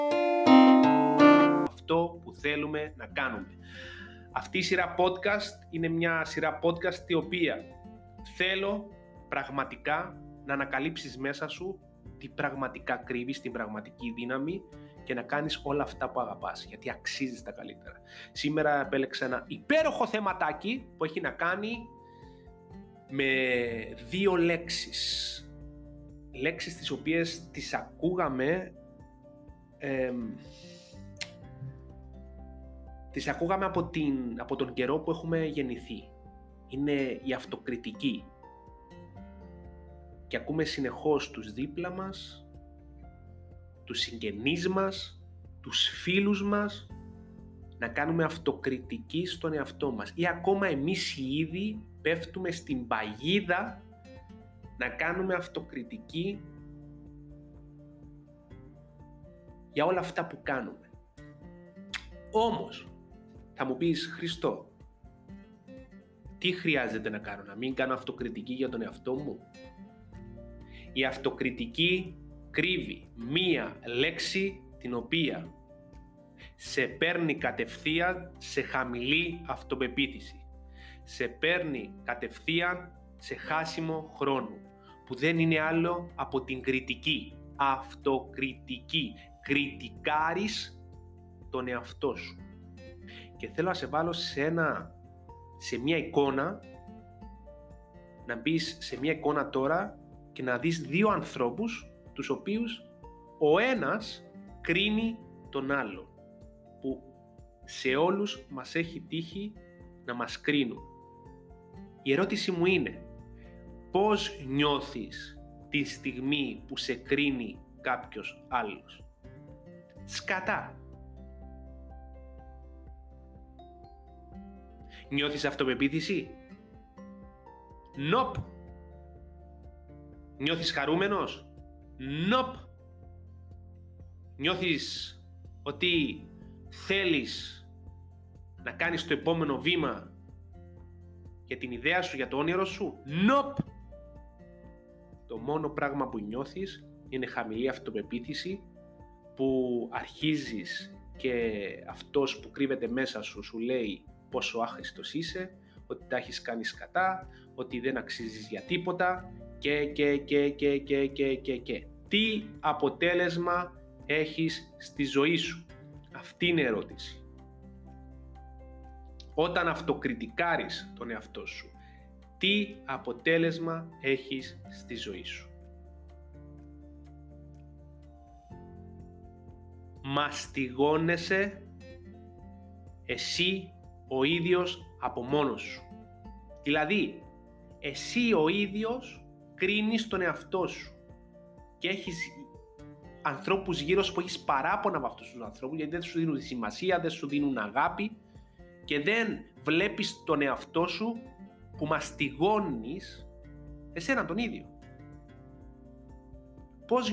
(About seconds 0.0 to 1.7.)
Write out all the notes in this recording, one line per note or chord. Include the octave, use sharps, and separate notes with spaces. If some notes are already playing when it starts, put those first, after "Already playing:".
Already playing: D4
F4
C4 D#4
D3
F3 D4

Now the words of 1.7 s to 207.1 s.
αυτό που θέλουμε να κάνουμε. Αυτή η σειρά podcast είναι μια σειρά podcast η οποία θέλω πραγματικά να ανακαλύψεις μέσα σου τι πραγματικά κρύβεις στην πραγματική δύναμη και να κάνεις όλα αυτά που αγαπάς, γιατί αξίζεις τα καλύτερα. Σήμερα επέλεξα ένα υπέροχο θεματάκι που έχει να κάνει με δύο λέξεις. Λέξεις τις οποίες τις ακούγαμε ε, τις ακούγαμε από, την, από τον καιρό που έχουμε γεννηθεί. Είναι η αυτοκριτική. Και ακούμε συνεχώς τους δίπλα μας τους συγγενείς μας, τους φίλους μας, να κάνουμε αυτοκριτική στον εαυτό μας ή ακόμα εμείς οι ίδιοι πέφτουμε στην παγίδα να κάνουμε αυτοκριτική για όλα αυτά που κάνουμε. Όμως, θα μου πεις Χριστό, τι χρειάζεται να κάνω, να μην κάνω αυτοκριτική για τον εαυτό μου; Η αυτοκριτική κρύβει μία λέξη την οποία σε παίρνει κατευθείαν σε χαμηλή αυτοπεποίθηση. Σε παίρνει κατευθείαν σε χάσιμο χρόνου, που δεν είναι άλλο από την κριτική, αυτοκριτική, κριτικάρεις τον εαυτό σου. Και θέλω να σε βάλω σε, ένα, σε μια εικόνα, να μπεις σε μια εικόνα τώρα και να δεις δύο ανθρώπους, τους οποίους ο ένας κρίνει τον άλλο, που σε όλους μας έχει τύχει να μας κρίνουν. Η ερώτηση μου είναι, πώς νιώθεις τη στιγμή που σε κρίνει κάποιος άλλος; Σκατά. Νιώθεις αυτοπεποίθηση; Νοπ. Νιώθεις χαρούμενος; Νοπ. Νιώθεις ότι θέλεις να κάνεις το επόμενο βήμα για την ιδέα σου, για το όνειρο σου; Νοπ. Το μόνο πράγμα που νιώθεις είναι χαμηλή αυτοπεποίθηση που αρχίζεις και αυτός που κρύβεται μέσα σου σου λέει πόσο άχρηστος είσαι, ότι τα έχεις κάνεις σκατά, ότι δεν αξίζεις για τίποτα και και και και και και και και. Τι αποτέλεσμα έχεις στη ζωή σου; Αυτή είναι η ερώτηση. Όταν αυτοκριτικάρεις τον εαυτό σου, τι αποτέλεσμα έχεις στη ζωή σου; Μαστιγώνεσαι εσύ ο ίδιος από μόνος σου. Δηλαδή, εσύ ο ίδιος κρίνεις τον εαυτό σου και έχεις ανθρώπους γύρω σου που έχεις παράπονα από αυτούς τους ανθρώπους γιατί δεν σου δίνουν σημασία, δεν σου δίνουν αγάπη και δεν βλέπεις τον εαυτό σου που μαστιγώνεις εσένα τον ίδιο. Πώς